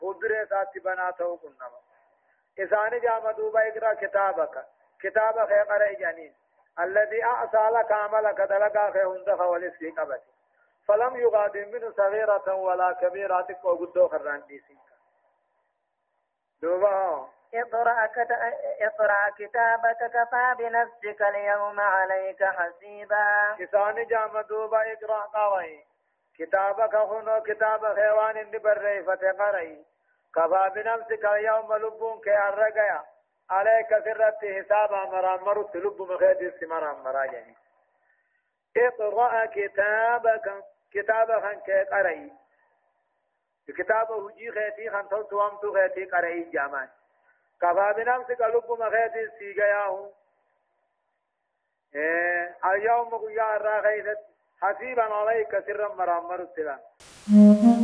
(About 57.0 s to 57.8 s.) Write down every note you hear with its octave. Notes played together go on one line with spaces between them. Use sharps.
G#3
A#3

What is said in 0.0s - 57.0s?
خضر ساتي بناته كنما. إسان جام دوبا اقرأ كتابك. كتابك قرأ جنين الذي أعصى لك عملك دلقا في هندخ ولسكي قبت فلم يغادر منه صغيرة ولا كبيرة وقدو خران ديسين دوبا. اقرأ, كت... اقرأ كتابك كفى بنفسك اليوم عليك حسيبا. إسان جام دوبا اقرأ قوي. كتابك هنو كتاب خيوان اللي بريفة قرأي كفى بنفسك اليوم لبون كي أرقيا. عليك سرت حسابا مرامر تلب مخيد السمر مرا يعني. اقرأ كتابك كتابك كي قرأي. كتاب هجي خيتي خنطل توامتو خيتي قرأي جامان كفى بنفسك لب مخيد السيقياه إيه اليوم قيا الراغيثت حسيبا عليك سرا مرامر السلام